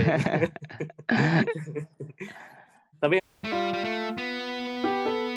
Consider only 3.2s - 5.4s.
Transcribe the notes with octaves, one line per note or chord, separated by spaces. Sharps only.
A3
G3 F4
G3
A3
B3
G4
A4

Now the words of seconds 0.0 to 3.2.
ya. tapi